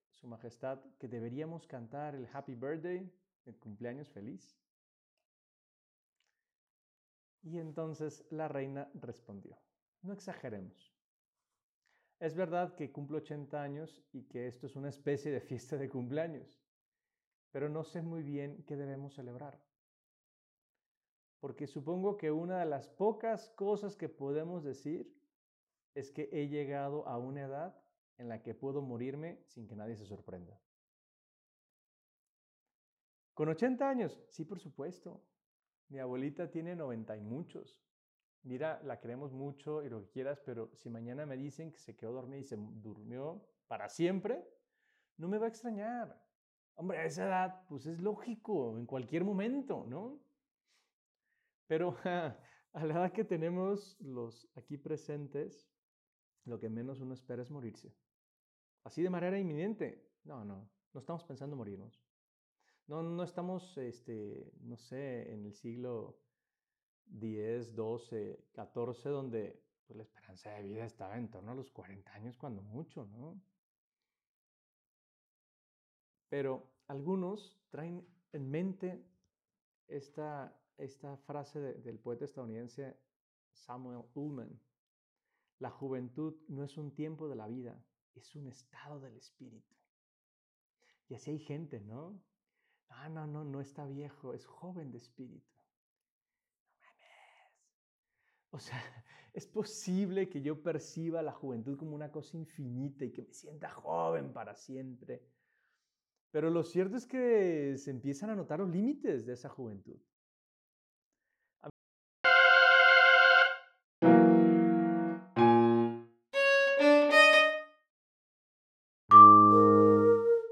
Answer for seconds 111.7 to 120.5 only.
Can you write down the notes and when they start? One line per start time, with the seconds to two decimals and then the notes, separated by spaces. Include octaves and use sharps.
112.24 C5 F5 F#5
114.02 E3 F#3 A#3
115.36 A#2 G#5
116.34 C#5
116.79 D4
117.11 D#5
119.11 G#2 D6
119.51 A#4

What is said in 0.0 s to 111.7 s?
Su Majestad que deberíamos cantar el Happy Birthday, el cumpleaños feliz? Y entonces la reina respondió, no exageremos. Es verdad que cumplo 80 años y que esto es una especie de fiesta de cumpleaños, pero no sé muy bien qué debemos celebrar porque supongo que una de las pocas cosas que podemos decir es que he llegado a una edad en la que puedo morirme sin que nadie se sorprenda. ¿Con 80 años? Sí, por supuesto. Mi abuelita tiene 90 y muchos. Mira, la queremos mucho y lo que quieras, pero si mañana me dicen que se quedó dormida y se durmió para siempre, no me va a extrañar. Hombre, a esa edad, pues es lógico, en cualquier momento, ¿no? Pero a la edad que tenemos los aquí presentes, lo que menos uno espera es morirse. Así de manera inminente. No, no, no estamos pensando morirnos. No, no estamos, este, no sé, en el siglo X, XII, XIV, donde pues, la esperanza de vida estaba en torno a los 40 años, cuando mucho, ¿no? Pero algunos traen en mente esta esta frase del poeta estadounidense Samuel Ullman. La juventud no es un tiempo de la vida, es un estado del espíritu. Y así hay gente, ¿no? Ah, no, no, no está viejo, es joven de espíritu. No mames. O sea, es posible que yo perciba la juventud como una cosa infinita y que me sienta joven para siempre. Pero lo cierto es que se empiezan a notar los límites de esa juventud. A